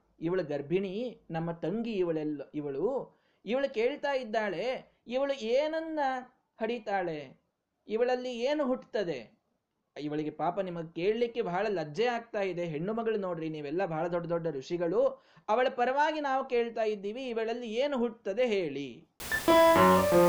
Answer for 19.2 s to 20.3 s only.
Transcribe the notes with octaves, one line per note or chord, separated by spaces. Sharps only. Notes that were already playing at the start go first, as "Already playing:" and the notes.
A6
E4
F#2
D5
F3